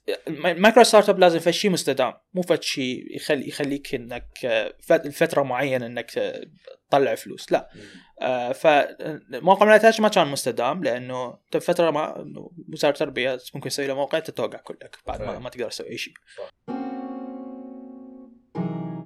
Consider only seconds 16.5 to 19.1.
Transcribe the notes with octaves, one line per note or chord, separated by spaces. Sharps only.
A#3 C4 C#4 F#4
C3 E3 F#3 D#4 G#4 A#4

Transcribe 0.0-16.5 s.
micro startup لازم فد شيء مستدام مو فد شيء يخلي يخليك إنك آه، فتره معينة إنك تطلع فلوس لا. آه فموقع من النتائج ما كان مستدام لأنه فترة ما وزارة التربية ممكن تسوي له موقع تتوقع كلك بعد ما, ما تقدر تسوي أي شيء